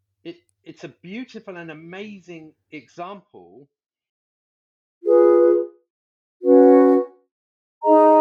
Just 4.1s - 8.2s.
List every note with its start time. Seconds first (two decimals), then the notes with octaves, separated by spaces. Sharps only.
5.03 F4 G#4 B4
6.43 C#4 F#4 B4
7.84 D#4 G#4 D#5 A#5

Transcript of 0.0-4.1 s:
it it's a beautiful and amazing example